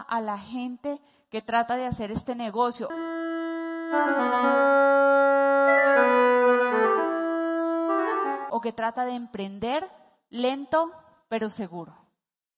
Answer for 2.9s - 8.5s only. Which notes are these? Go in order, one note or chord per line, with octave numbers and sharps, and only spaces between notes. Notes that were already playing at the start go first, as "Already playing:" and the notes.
Already playing: E4
D4
C#4
B3
B3
C#4
E5
D5
C#5
B3 B4
B3 B4
B3 B4
A3 A4
G4
E4
G4
F#4
A4
G4
C#4